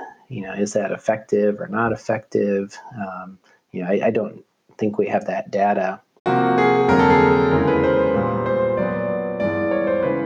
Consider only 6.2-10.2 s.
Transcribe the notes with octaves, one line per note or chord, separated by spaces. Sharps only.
C3 F3 A#3 F#4
G#4
F2 D3 F#3 A#3 A#4
A4
G#4
E2 C#3 E3 G#3 A#4
B4
C5
A#2 G3 B3
C5
A#2 F#3 B3 D5
G2 E3 G#3 B3 D5
C#5
C5
C#3 E3 B4